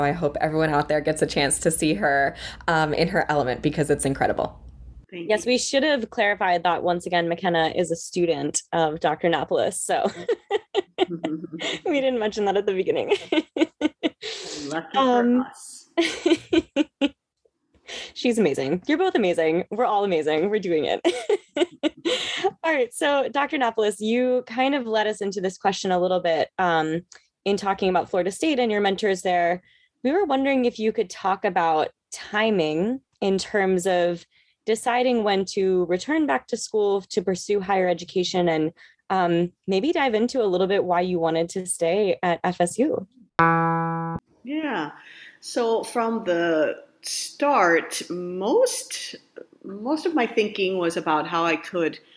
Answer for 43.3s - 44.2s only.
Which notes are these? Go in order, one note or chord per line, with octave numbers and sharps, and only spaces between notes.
E3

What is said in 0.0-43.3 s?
i hope everyone out there gets a chance to see her um, in her element because it's incredible Thank yes, you. we should have clarified that once again. McKenna is a student of Dr. Napoles, so we didn't mention that at the beginning. Lucky um, she's amazing. You're both amazing. We're all amazing. We're doing it. all right. So, Dr. Napoles, you kind of led us into this question a little bit um, in talking about Florida State and your mentors there. We were wondering if you could talk about timing in terms of deciding when to return back to school to pursue higher education and um, maybe dive into a little bit why you wanted to stay at FSU.